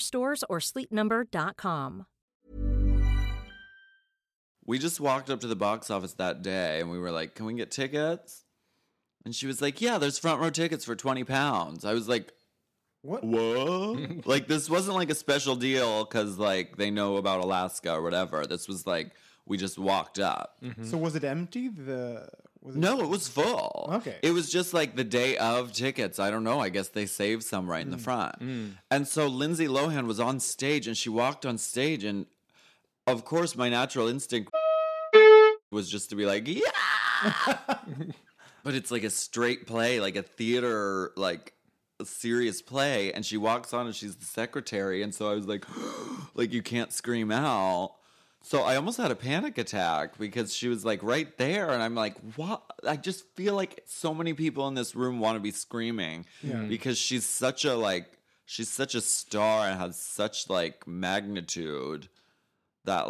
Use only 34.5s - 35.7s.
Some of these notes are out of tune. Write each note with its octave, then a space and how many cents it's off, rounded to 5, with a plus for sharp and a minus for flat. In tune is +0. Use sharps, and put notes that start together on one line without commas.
D#5 +40
A4 -25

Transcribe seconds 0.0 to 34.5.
stores or sleepnumber.com. We just walked up to the box office that day and we were like, Can we get tickets? And she was like, Yeah, there's front row tickets for 20 pounds. I was like, What? Whoa. like, this wasn't like a special deal because, like, they know about Alaska or whatever. This was like, we just walked up. Mm-hmm. So was it empty? The was it No, it was full. Okay. It was just like the day of tickets. I don't know. I guess they saved some right in the mm. front. Mm. And so Lindsay Lohan was on stage and she walked on stage. And of course, my natural instinct